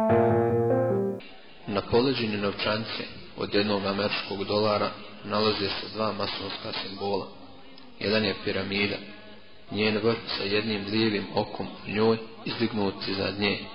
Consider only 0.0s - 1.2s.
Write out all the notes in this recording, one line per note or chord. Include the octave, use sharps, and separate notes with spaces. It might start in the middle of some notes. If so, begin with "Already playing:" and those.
Already playing: A3
A#2
A#2
A#2
C4
G3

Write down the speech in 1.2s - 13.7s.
Na poleđini novčance od jednog američkog dolara nalaze se dva masonska simbola. Jedan je piramida, njen vrh sa jednim lijevim okom njoj izdignut iznad nje